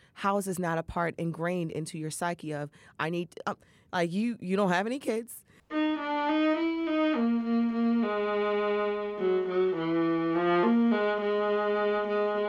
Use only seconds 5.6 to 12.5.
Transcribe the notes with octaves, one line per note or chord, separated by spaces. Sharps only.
D#4
D4
D#4
E4
D#4
A#3
A#3
A#3
G#3
F#3
F#3
E3
F3
A#3
G#3
G#3
G#3